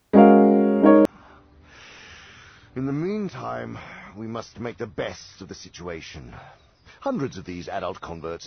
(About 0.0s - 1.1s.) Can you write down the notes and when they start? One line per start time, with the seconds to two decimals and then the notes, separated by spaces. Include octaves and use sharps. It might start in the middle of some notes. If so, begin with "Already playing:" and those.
0.13 G#3 C#4 F#4 A#4 F5
0.82 G#3 D#4 A#4 C#5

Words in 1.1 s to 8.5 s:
In the meantime, we must make the best of the situation. Hundreds of these adult converts